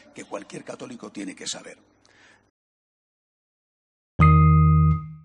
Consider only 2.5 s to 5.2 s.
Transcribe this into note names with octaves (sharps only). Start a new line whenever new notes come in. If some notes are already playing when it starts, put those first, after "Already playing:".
E2 D#3 D#6 C7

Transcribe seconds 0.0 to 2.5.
que cualquier católico tiene que saber.